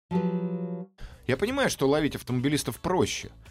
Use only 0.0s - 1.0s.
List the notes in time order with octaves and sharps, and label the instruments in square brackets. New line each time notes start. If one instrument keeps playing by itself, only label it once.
[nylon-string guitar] F3 F#3 G4 B4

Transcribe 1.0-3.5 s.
Я понимаю, что ловить автомобилистов проще.